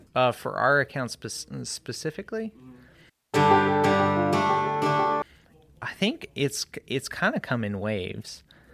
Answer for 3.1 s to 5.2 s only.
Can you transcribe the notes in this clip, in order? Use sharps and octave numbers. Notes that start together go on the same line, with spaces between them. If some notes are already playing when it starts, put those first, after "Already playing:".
G2 D3 G3 A4
G4
A4
G2 D3 G3 G4
G4
F4
D3 A3 D4 G4
G4
A4
D3 A3 D4 G4
G4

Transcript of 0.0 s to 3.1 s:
Uh, for our account spe- specifically,